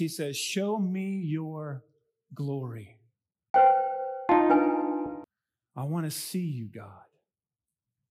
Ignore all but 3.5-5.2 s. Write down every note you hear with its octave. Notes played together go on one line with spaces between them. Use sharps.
B4 C5 G5
D#4 F4 A5
D4 B4 G#5